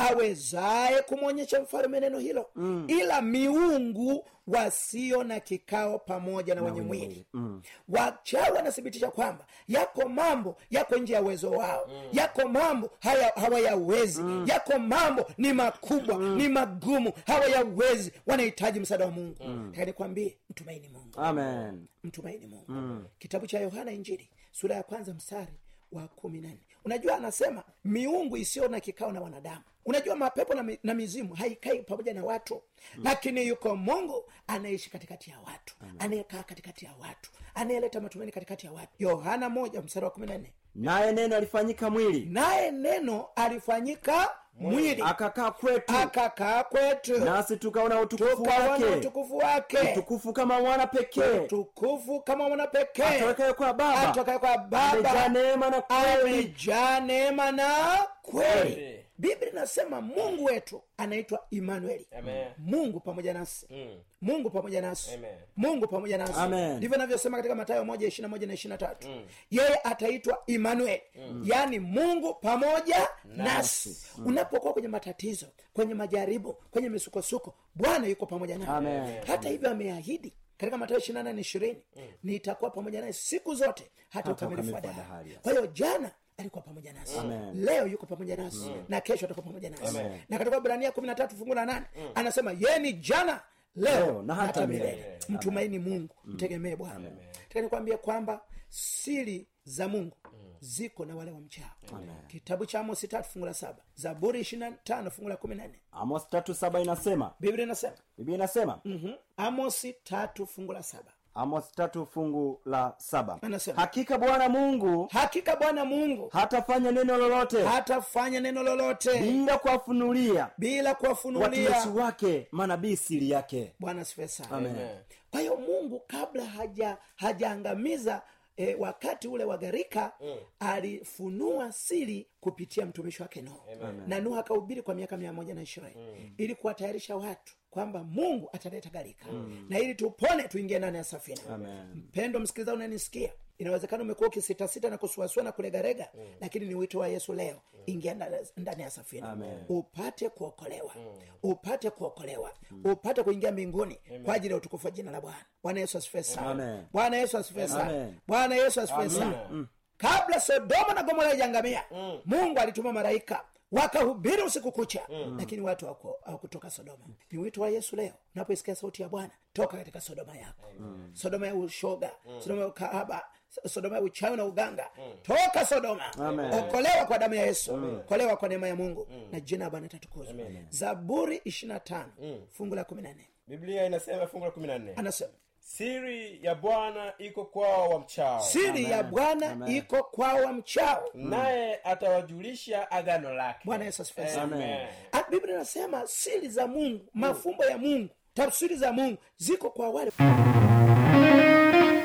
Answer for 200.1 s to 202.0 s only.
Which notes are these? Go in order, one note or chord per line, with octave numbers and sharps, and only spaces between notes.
C#3
B2
A#2
B2
A#2
G#2
A#2
A#2
B2
D#3
C#4
D#4
C#4
D#4
F4
D#4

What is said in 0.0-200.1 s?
awezaye kumwonyesha mfalme neno hilo mm. ila miungu wasio na kikao pamoja na, wenye mwili mm. wachawi wanathibitisha kwamba yako mambo yako nje ya uwezo wao mm. yako mambo haya hawayawezi mm. yako mambo ni makubwa mm. ni magumu hawayawezi wanahitaji msaada wa mungu mm. nikwambie mtumaini mungu amen mtumaini mungu mm. kitabu cha yohana injili sura ya kwanza mstari wa kumi na nne. Unajua anasema miungu isiyo na kikao na wanadamu unajua mapepo na, na mizimu haikai pamoja na watu. Mm. lakini yuko mungu anaishi katikati ya watu anayekaa katikati ya watu anayeleta matumaini katikati ya watu. Yohana moja mstari wa kumi na nne. Naye neno alifanyika mwili. Naye neno alifanyika mwili. akakaa kwetu. Akakaa kwetu. Nasi tukaona utukufu wake. utukufu wake. Utukufu kama mwana pekee. Utukufu kama mwana pekee. Atokaye kwa baba. Atokaye kwa amejaa baba neema na kweli. Amejaa neema na Kweli. Biblia inasema mungu wetu anaitwa imanueli Amen. mungu pamoja nasi Mm. mungu pamoja nasi Amen. mungu pamoja nasi ndivyo navyosema katika matayo moja ishirina moja na ishirina tatu. Yeye ataitwa imanuel yaani mungu pamoja nasi unapokuwa kwenye matatizo kwenye majaribu kwenye misukosuko bwana yuko pamoja nawe. Hata hivyo ameahidi katika matayo ishirina nane ishirini nitakuwa pamoja naye siku zote hata hata ukamilifu wa dahari. kwa hiyo jana alikuwa pamoja nasi. Amen. leo yuko pamoja nasi. Na kesho atakuwa pamoja nasi. Amen. na katika ibrania kumi na tatu fungu la nane anasema yeye ni jana leo, Leo na hata milele. mtumaini mungu. Mtegemee bwana. Taka nikwambie kwamba siri za mungu ziko na wale wa mchao. Kitabu cha amosi tatu fungu la saba zaburi ishirina tano fungu la kumi na nne. Amos tatu saba inasema. Biblia inasema? Biblia inasema. Mm-hmm. amosi tatu fungu la saba amos tatu fungu la saba. Anasema. hakika bwana mungu hakika bwana mungu hatafanya neno lolote hatafanya neno lolote bila kuwafunulia bila kuwafunulia watumishi wake manabii siri yake. Bwana sifesa kwa hiyo mungu kabla haja hajaangamiza E, wakati ule wa gharika mm. alifunua siri kupitia mtumishi wake noa na nuha akahubiri kwa miaka mia moja na ishirini mm. ili kuwatayarisha watu kwamba mungu ataleta gharika mm. na ili tupone tuingie ndani ya safina Amen. mpendo msikiliza unanisikia inawezekana umekuwa ukisitasita na kusuasua na kulegarega mm. lakini ni wito wa yesu leo. Mm. ingia ndani- ya safina. Amen. upate kuokolewa. Mm. upate kuokolewa. Mm. upate kuingia mbinguni kwa ajili ya utukufu wa jina la bwana. Bwana yesu sana. Bwana yesu sana. Bwana yesu asifiwe sana. Kabla sodoma na gomora ijangamia mm. mungu alituma malaika wakahubiri usiku kucha. Mm. lakini watu hawakutoka sodoma. Ni wito wa yesu leo. Unapoisikia sauti ya bwana toka katika sodoma yako. Mm. sodoma ya ushoga. Mm. sodoma ya ukahaba. Sodoma ya uchawi na uganga. Mm. toka sodoma. Amen. okolewa kwa damu ya yesu. Kolewa kwa neema ya mungu. Na jina ya bwana itatukuzwa zaburi ishirina tano. Fungu la kumi na nne. Biblia inasema fungu la kumi na nne. Anasema siri ya bwana iko kwao wa mchao. Siri ya bwana iko kwao wa mchao. Naye atawajulisha agano lake. Bwana yesu asifiwe sana. Amen. Ah, biblia inasema siri za mungu mafumbo ya mungu tafsiri za mungu ziko kwa wale